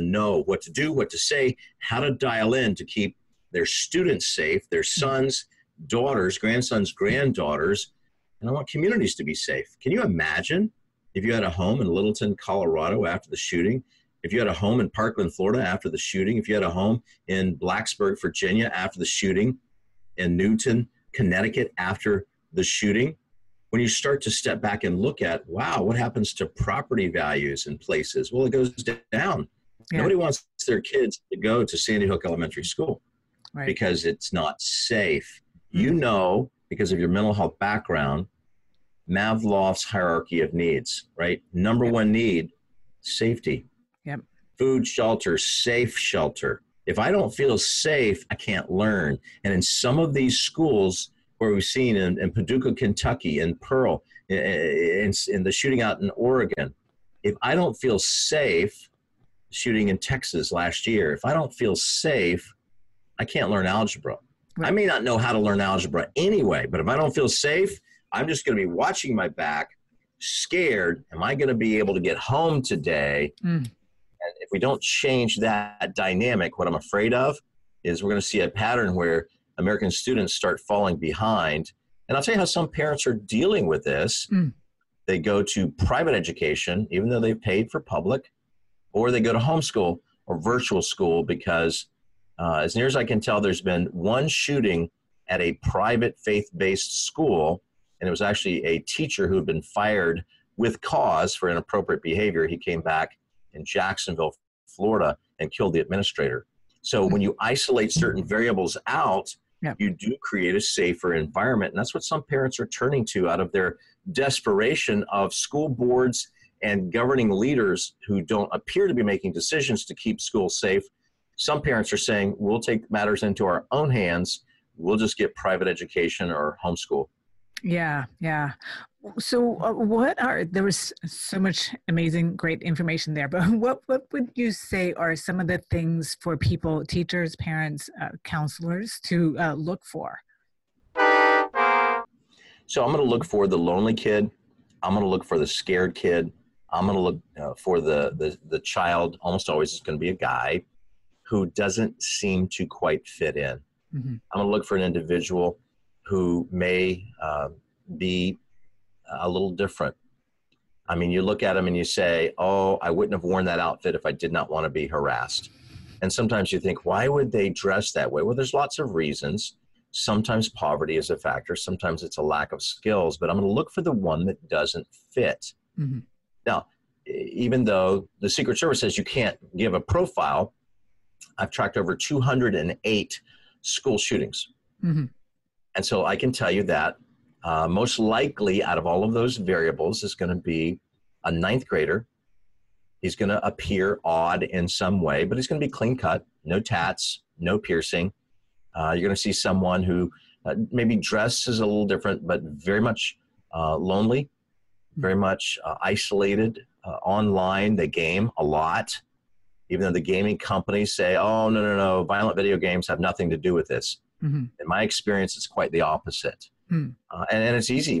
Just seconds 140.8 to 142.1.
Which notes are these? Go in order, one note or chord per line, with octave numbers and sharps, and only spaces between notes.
D4 D#4 G4 A4 B4
A#3 B3 G#4 A#4 C5 D6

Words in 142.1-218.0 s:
So, I'm going to look for the lonely kid. I'm going to look for the scared kid. I'm going to look uh, for the, the the child. Almost always is going to be a guy who doesn't seem to quite fit in. Mm-hmm. I'm going to look for an individual who may uh, be a little different. I mean, you look at them and you say, oh, I wouldn't have worn that outfit if I did not want to be harassed. And sometimes you think, why would they dress that way? Well, there's lots of reasons. Sometimes poverty is a factor, sometimes it's a lack of skills, but I'm going to look for the one that doesn't fit. Mm-hmm. Now, even though the Secret Service says you can't give a profile, I've tracked over 208 school shootings. Mm-hmm. And so I can tell you that uh, most likely, out of all of those variables, is going to be a ninth grader. He's going to appear odd in some way, but he's going to be clean cut, no tats, no piercing. Uh, you're going to see someone who uh, maybe dresses a little different, but very much uh, lonely, very much uh, isolated uh, online. They game a lot, even though the gaming companies say, oh, no, no, no, violent video games have nothing to do with this. Mm-hmm. In my experience, it's quite the opposite. Hmm. Uh, and, and it's easy